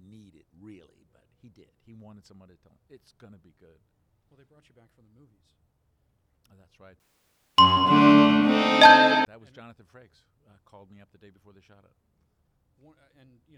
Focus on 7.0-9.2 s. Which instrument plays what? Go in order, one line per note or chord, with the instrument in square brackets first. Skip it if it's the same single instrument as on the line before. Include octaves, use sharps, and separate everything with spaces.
[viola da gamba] F#2 [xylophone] C6
[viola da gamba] D3 A3 D4
C4 D#4 A4
[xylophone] D#5 A5 G6